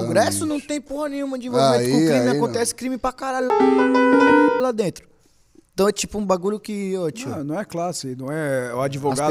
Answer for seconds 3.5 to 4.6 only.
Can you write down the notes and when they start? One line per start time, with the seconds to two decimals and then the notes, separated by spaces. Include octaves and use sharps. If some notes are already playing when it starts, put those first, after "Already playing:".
Already playing: G#4 A4
3.60 C4 G4
3.78 B4
3.94 B4
4.12 C#4 A#4
4.20 B4
4.27 D4 A#4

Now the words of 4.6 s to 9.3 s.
lá dentro. Então é tipo um bagulho que, ô tio. Não, não é classe, não é o advogado.